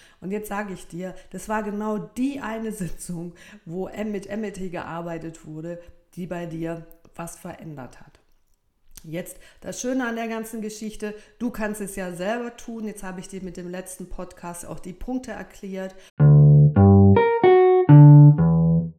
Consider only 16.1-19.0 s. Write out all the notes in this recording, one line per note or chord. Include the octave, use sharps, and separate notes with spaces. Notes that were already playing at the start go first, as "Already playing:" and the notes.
D2
G2
A#4
F#4
D3
E2